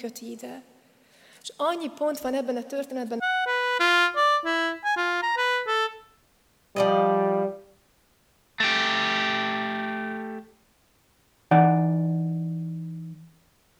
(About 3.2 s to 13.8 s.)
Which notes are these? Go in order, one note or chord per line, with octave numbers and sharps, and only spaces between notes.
F#5
B4
F4
D5
E4
G#5
F4
A#5
B4
A4
F3 G3 D5 D#5
A3 G4
E3 D#4 D5 F#5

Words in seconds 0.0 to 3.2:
köti ide. És annyi pont van ebben a történetben,